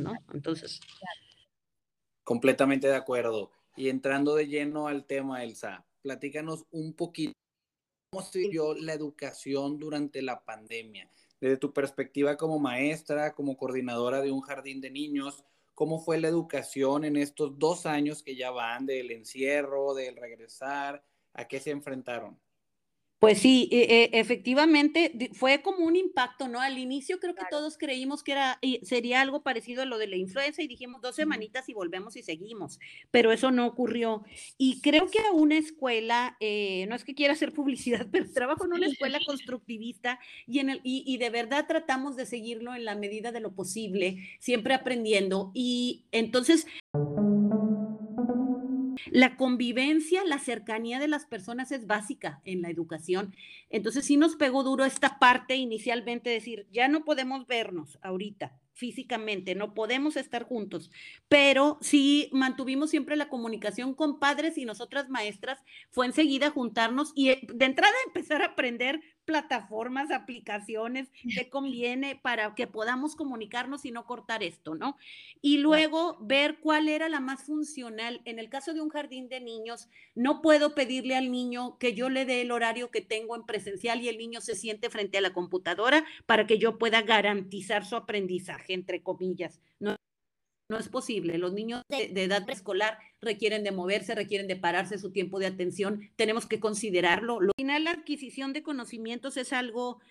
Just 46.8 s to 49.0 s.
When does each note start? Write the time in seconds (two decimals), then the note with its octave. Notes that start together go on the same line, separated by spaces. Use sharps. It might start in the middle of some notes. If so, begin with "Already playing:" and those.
46.94 D3
47.17 G#3
47.51 A3
48.18 B3
48.29 B3
48.40 C4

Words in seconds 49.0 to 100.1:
la convivencia, la cercanía de las personas es básica en la educación. Entonces sí nos pegó duro esta parte inicialmente, decir, ya no podemos vernos ahorita, físicamente, no podemos estar juntos, pero sí mantuvimos siempre la comunicación con padres y nosotras maestras, fue enseguida juntarnos y eh, de entrada empezar a aprender plataformas, aplicaciones que conviene para que podamos comunicarnos y no cortar esto, ¿no? Y luego ver cuál era la más funcional. En el caso de un jardín de niños, no puedo pedirle al niño que yo le dé el horario que tengo en presencial y el niño se siente frente a la computadora para que yo pueda garantizar su aprendizaje entre comillas. No, no es posible. Los niños de, edad preescolar requieren de moverse, requieren de pararse su tiempo de atención, tenemos que considerarlo. Al final, la adquisición de conocimientos es algo